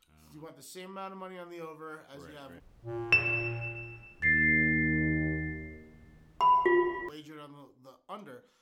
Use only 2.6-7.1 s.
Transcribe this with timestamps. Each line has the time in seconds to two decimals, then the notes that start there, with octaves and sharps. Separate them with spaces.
2.85 A#2
3.12 E7
4.22 D#2 A6 C7
6.41 B5
6.66 F4